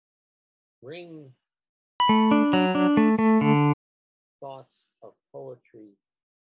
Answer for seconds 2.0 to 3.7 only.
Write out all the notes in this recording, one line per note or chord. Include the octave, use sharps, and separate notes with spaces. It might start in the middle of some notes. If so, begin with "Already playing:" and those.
Already playing: B5
A3
D4
F#3
D4
A3
A3
D3